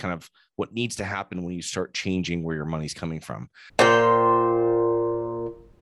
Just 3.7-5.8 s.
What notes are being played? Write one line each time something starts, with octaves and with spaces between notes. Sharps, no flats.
A#2 C5 G5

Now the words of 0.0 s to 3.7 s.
kind of what needs to happen when you start changing where your money's coming from